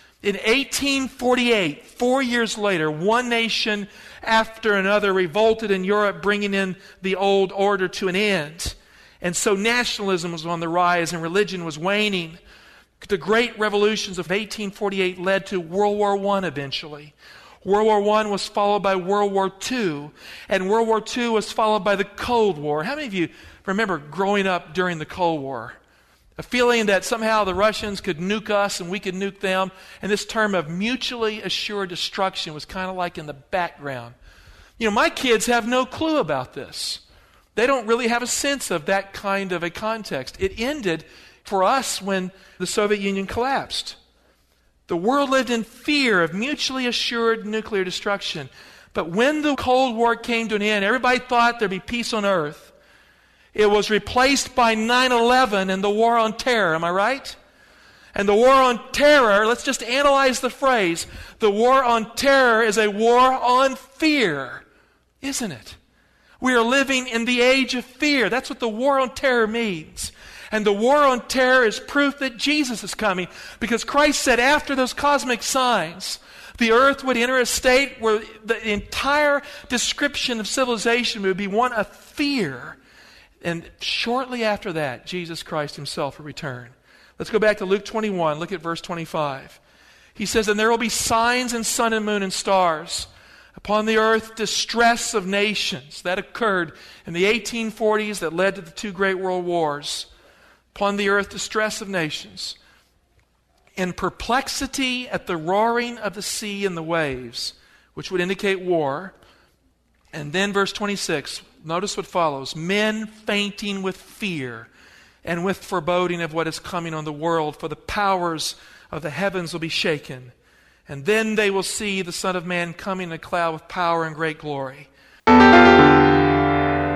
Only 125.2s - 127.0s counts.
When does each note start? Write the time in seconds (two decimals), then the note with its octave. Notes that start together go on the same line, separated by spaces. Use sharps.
125.27 E2 A4
125.40 G4
125.53 E2 F4
125.65 G4
125.79 D3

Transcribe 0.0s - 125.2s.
In 1848, four years later, one nation after another revolted in Europe, bringing in the old order to an end. And so nationalism was on the rise and religion was waning. The great revolutions of 1848 led to World War I eventually. World War I was followed by World War II, and World War II was followed by the Cold War. How many of you remember growing up during the Cold War? A feeling that somehow the Russians could nuke us and we could nuke them, and this term of mutually assured destruction was kind of like in the background. You know, my kids have no clue about this. They don't really have a sense of that kind of a context. It ended for us when the Soviet Union collapsed. The world lived in fear of mutually assured nuclear destruction. But when the Cold War came to an end, everybody thought there'd be peace on earth. It was replaced by 9 11 and the war on terror. Am I right? And the war on terror, let's just analyze the phrase. The war on terror is a war on fear, isn't it? We are living in the age of fear. That's what the war on terror means. And the war on terror is proof that Jesus is coming because Christ said after those cosmic signs, the earth would enter a state where the entire description of civilization would be one of fear. And shortly after that, Jesus Christ himself will return. Let's go back to Luke 21. Look at verse 25. He says, And there will be signs in sun and moon and stars. Upon the earth, distress of nations. That occurred in the 1840s that led to the two great world wars upon the earth distress of nations, in perplexity at the roaring of the sea and the waves, which would indicate war. And then, verse 26, notice what follows men fainting with fear and with foreboding of what is coming on the world, for the powers of the heavens will be shaken. And then they will see the Son of Man coming in a cloud with power and great glory.